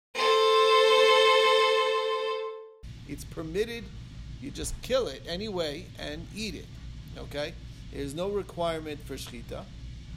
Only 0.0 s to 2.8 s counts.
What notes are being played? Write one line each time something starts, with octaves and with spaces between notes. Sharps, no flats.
A4 C5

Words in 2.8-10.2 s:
It's permitted. You just kill it anyway and eat it. Okay, there's no requirement for shchita.